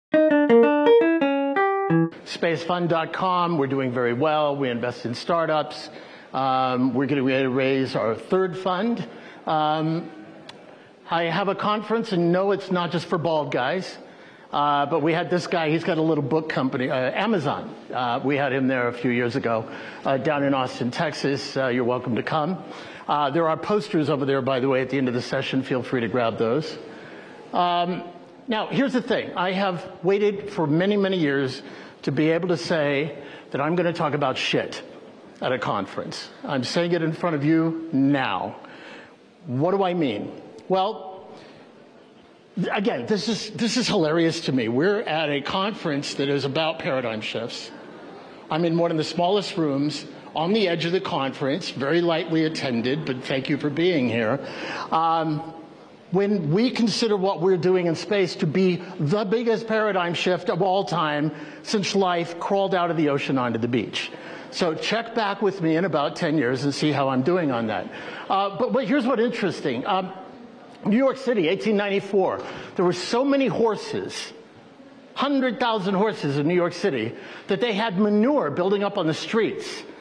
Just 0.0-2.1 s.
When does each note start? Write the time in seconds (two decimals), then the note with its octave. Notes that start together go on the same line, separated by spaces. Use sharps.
0.14 D#4
0.31 D4
0.50 A#3
0.63 D4
0.86 A#4
1.01 E4
1.21 C#4
1.56 G4
1.90 E3